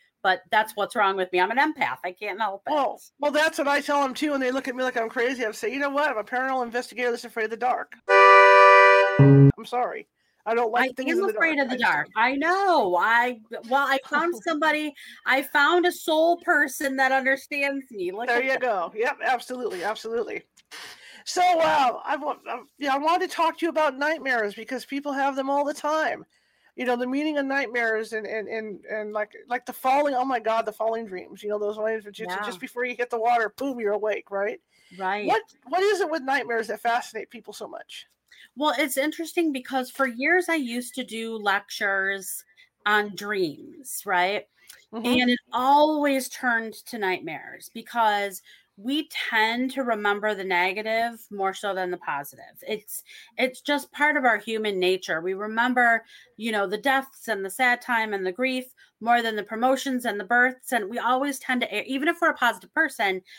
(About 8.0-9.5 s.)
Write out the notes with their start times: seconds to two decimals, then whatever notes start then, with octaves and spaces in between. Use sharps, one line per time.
8.09 G4 B4 D5
9.19 C#3